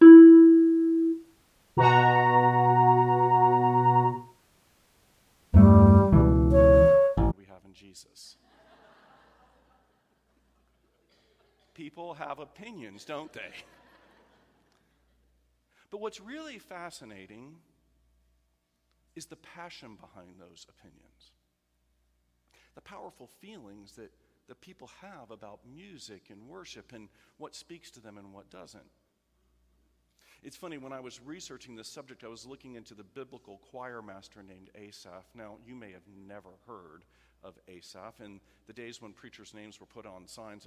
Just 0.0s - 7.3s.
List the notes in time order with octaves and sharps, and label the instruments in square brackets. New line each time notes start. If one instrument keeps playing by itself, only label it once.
[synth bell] E4
[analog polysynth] B2 F#4 A#5
[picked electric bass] E2 G2 A3 [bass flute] G3
[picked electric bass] C#2 B2 E3
[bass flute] C#5
[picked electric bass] A1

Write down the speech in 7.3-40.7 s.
We Have in Jesus. People have opinions, don't they? But what's really fascinating is the passion behind those opinions, the powerful feelings that the people have about music and worship and what speaks to them and what doesn't. It's funny, when I was researching this subject, I was looking into the biblical choir master named Asaph. Now, you may have never heard of Asaph. In the days when preachers' names were put on signs